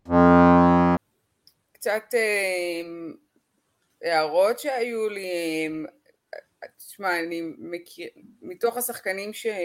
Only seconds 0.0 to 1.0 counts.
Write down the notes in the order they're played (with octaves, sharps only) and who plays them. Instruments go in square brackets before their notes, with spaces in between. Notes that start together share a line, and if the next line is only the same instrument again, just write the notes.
[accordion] F2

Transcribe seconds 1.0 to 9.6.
קצת הערות שהיו לי, תשמע, אני מכיר, מתוך השחקנים ש,